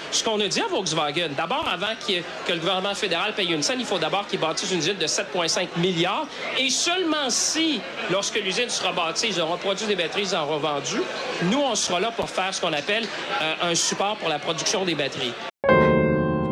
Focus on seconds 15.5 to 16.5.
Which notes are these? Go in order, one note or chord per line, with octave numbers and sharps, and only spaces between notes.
C#5
F1 D#2 D#3 F#3 A3 C5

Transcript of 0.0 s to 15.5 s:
Ce qu'on a dit à Volkswagen, d'abord, avant que le gouvernement fédéral paye une scène, il faut d'abord qu'ils bâtissent une usine de 7,5 milliards. Et seulement si, lorsque l'usine sera bâtie, ils auront produit des batteries, ils en auront nous, on sera là pour faire ce qu'on appelle euh, un support pour la production des batteries.